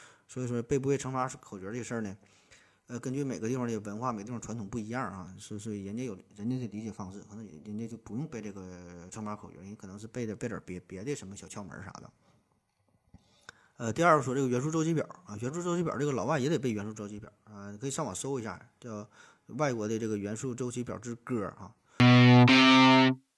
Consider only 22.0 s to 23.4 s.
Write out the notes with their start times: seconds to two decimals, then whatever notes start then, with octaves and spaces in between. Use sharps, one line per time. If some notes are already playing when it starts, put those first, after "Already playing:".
Already playing: B2
22.49 C3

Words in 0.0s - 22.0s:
所以说，背不背乘法口诀这事儿呢？呃，根据每个地方的文化、每个地方传统不一样啊，所所以人家有人家的理解方式，可能人家就不用背这个乘法口诀，人可能是背的背点别别的什么小窍门啥的。呃，第二个说这个元素周期表啊，元素周期表这个老外也得背元素周期表啊，可以上网搜一下，叫《外国的这个元素周期表之歌》啊。